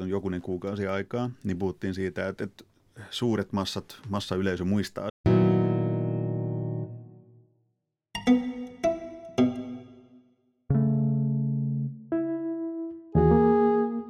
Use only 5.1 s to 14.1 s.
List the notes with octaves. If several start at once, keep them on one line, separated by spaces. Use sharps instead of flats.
A#2 D#3 F#3 B3 E4
A#5
B3
E4
B2
C#3 A3
E4
D#2 E3 F#4 G#4
A#3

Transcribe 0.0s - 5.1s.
on jokunen kuukausi aikaa, niin puhuttiin siitä, että, että suuret massat, massayleisö muistaa